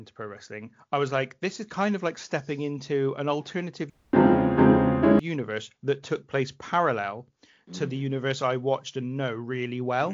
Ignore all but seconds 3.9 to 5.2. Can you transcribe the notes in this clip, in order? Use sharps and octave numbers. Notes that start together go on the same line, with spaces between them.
E2 C#3 F3 G#3 C4
E2 C#3 F3 G#3 C4
G#3 C#4 E4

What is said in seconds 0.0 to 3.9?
into pro wrestling, I was like, this is kind of like stepping into an alternative